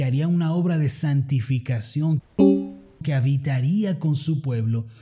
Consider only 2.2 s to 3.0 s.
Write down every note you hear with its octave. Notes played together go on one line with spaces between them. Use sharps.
G3 C#4 G4